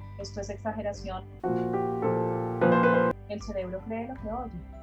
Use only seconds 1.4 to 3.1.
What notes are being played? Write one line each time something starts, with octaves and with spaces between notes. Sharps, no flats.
A#2 F3 F#4
G4
A#2 F3 A4
A#2 F3 B4
C5
B4
C5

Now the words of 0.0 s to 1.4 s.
esto es exageración.